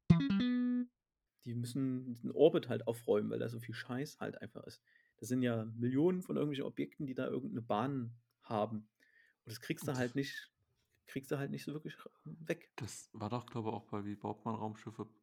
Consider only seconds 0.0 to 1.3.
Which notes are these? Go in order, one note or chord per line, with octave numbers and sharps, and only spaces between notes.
E3
C#4
G3
B3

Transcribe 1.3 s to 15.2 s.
die müssen den Orbit halt aufräumen, weil da so viel Scheiß halt einfach ist. Das sind ja Millionen von irgendwelchen Objekten, die da irgendeine Bahn haben. Und das kriegst du halt nicht, kriegst du halt nicht so wirklich weg. das war doch, glaube ich, auch bei wie baut man Raumschiffe